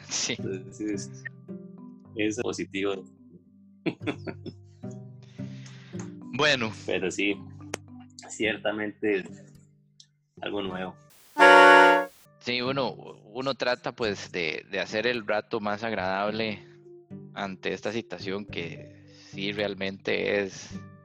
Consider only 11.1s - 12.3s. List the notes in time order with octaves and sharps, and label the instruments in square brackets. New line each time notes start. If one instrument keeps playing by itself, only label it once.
[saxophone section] F#3 D4 A#4 B4 C#5 F5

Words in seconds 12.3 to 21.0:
Sí, uno, uno trata pues de, hacer el rato más agradable ante esta situación que sí realmente es,